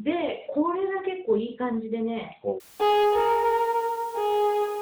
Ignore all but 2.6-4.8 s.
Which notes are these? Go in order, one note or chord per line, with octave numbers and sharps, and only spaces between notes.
G#4
A#4
G#4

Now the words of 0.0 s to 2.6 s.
でこれが結構いい感じでね